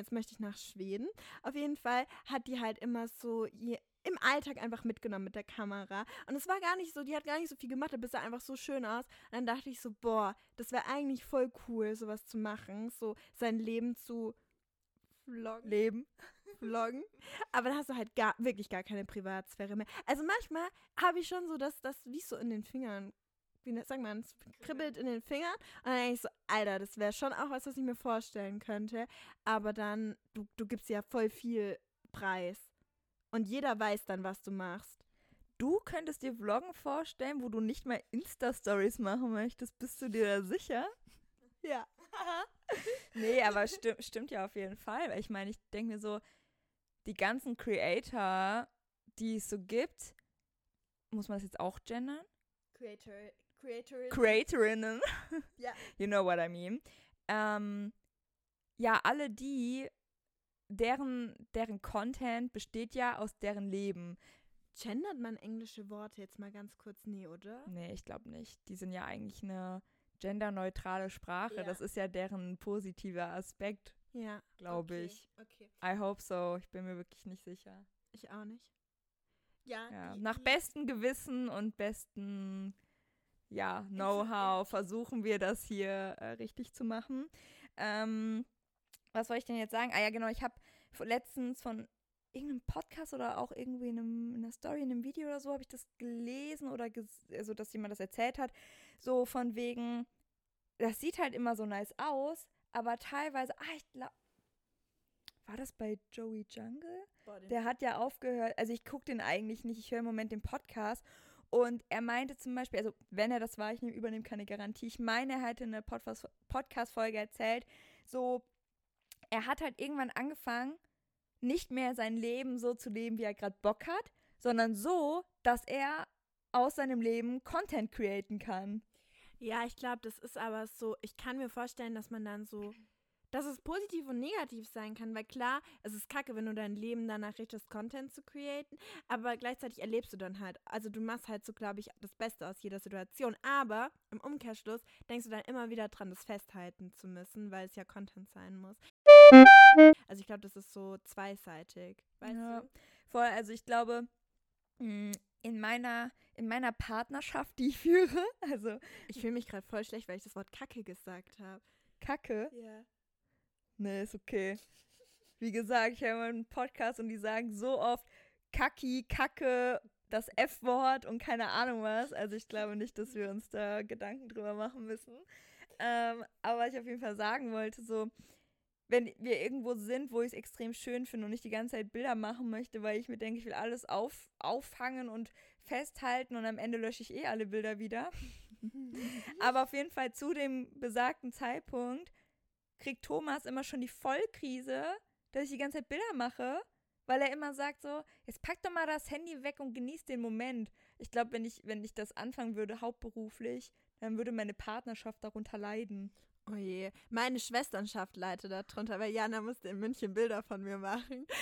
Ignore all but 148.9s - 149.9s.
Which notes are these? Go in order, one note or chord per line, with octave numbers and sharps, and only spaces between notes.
D5
C4
G5
D#4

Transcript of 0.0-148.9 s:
Jetzt möchte ich nach Schweden. Auf jeden Fall hat die halt immer so je, im Alltag einfach mitgenommen mit der Kamera. Und es war gar nicht so, die hat gar nicht so viel gemacht, aber es sah einfach so schön aus. Und dann dachte ich so, boah, das wäre eigentlich voll cool, sowas zu machen, so sein Leben zu vloggen. Leben. vloggen. Aber dann hast du halt gar, wirklich gar keine Privatsphäre mehr. Also manchmal habe ich schon so, dass das wie so in den Fingern, wie ne- sagt man, es kribbelt in den Fingern. Und dann denke ich so, Alter, das wäre schon auch was, was ich mir vorstellen könnte. Aber dann, du, du gibst ja voll viel Preis. Und jeder weiß dann, was du machst. Du könntest dir Vloggen vorstellen, wo du nicht mal Insta-Stories machen möchtest. Bist du dir da sicher? Ja. Nee, aber sti stimmt ja auf jeden Fall. Ich meine, ich denke mir so, die ganzen Creator, die es so gibt, muss man das jetzt auch gendern? Creator, Creatorin. Creatorinnen. Ja. You know what I mean. Ähm, ja, alle die, deren, deren Content besteht ja aus deren Leben. Gendert man englische Worte jetzt mal ganz kurz? Nee, oder? Nee, ich glaube nicht. Die sind ja eigentlich eine genderneutrale Sprache. Ja. Das ist ja deren positiver Aspekt, Ja. glaube okay. ich. Okay. I hope so. Ich bin mir wirklich nicht sicher. Ich auch nicht. Ja. Ja, die- nach die- bestem Gewissen und bestem ja, Know-how versuchen wir das hier äh, richtig zu machen. Ähm, was soll ich denn jetzt sagen? Ah ja, genau, ich habe letztens von irgendeinem Podcast oder auch irgendwie in, einem, in einer Story, in einem Video oder so, habe ich das gelesen oder ges also, dass jemand das erzählt hat. So von wegen, das sieht halt immer so nice aus, aber teilweise, ah, ich glaube, war das bei Joey Jungle? Boah, Der hat ja aufgehört, also ich gucke den eigentlich nicht, ich höre im Moment den Podcast. Und er meinte zum Beispiel, also wenn er das war, ich nehm, übernehme keine Garantie. Ich meine, er hatte einer Podfas- Podcast-Folge erzählt, so, er hat halt irgendwann angefangen, nicht mehr sein Leben so zu leben, wie er gerade Bock hat, sondern so, dass er aus seinem Leben Content createn kann. Ja, ich glaube, das ist aber so, ich kann mir vorstellen, dass man dann so, dass es positiv und negativ sein kann, weil klar, es ist kacke, wenn du dein Leben danach richtest, Content zu createn, aber gleichzeitig erlebst du dann halt, also du machst halt so, glaube ich, das Beste aus jeder Situation, aber im Umkehrschluss denkst du dann immer wieder dran, das festhalten zu müssen, weil es ja Content sein muss.